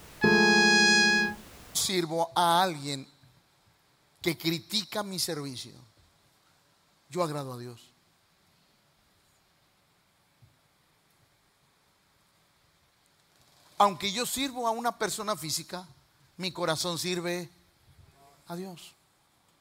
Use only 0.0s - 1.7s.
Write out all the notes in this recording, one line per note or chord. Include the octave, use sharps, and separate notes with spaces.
F3 G#3 A3 G#5